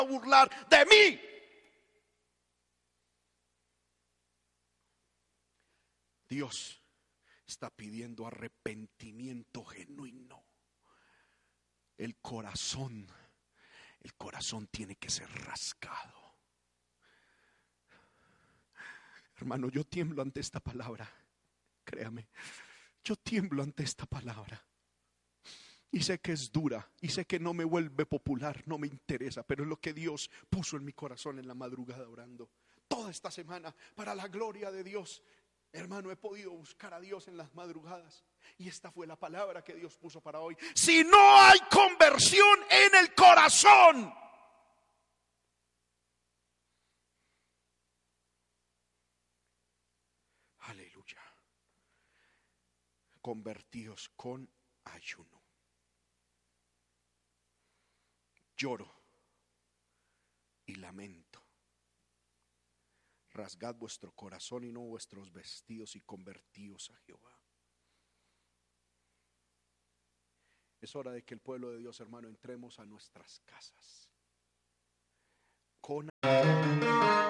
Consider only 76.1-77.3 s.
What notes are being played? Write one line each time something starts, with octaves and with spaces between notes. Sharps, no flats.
C3
D#3
D3
A#3
G#3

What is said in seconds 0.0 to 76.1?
burlar de mí. Dios está pidiendo arrepentimiento genuino. El corazón, el corazón tiene que ser rascado. Hermano, yo tiemblo ante esta palabra. Créame, yo tiemblo ante esta palabra. Y sé que es dura, y sé que no me vuelve popular, no me interesa, pero es lo que Dios puso en mi corazón en la madrugada orando. Toda esta semana, para la gloria de Dios, Hermano, he podido buscar a Dios en las madrugadas. Y esta fue la palabra que Dios puso para hoy. Si no hay conversión en el corazón. Aleluya. Convertidos con ayuno. Lloro y lamento rasgad vuestro corazón y no vuestros vestidos y convertíos a Jehová. Es hora de que el pueblo de Dios, hermano, entremos a nuestras casas con